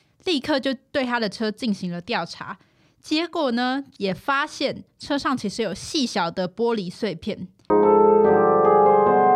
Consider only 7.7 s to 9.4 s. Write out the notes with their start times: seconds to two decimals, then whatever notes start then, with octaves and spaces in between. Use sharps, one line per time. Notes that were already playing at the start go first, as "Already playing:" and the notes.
Already playing: G#2 F3 D#4
7.83 A4
8.24 G2 D3 F3 G4
8.64 G#4
8.86 C5
9.06 B2 F#3 C5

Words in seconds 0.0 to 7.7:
立刻就对他的车进行了调查，结果呢，也发现车上其实有细小的玻璃碎片。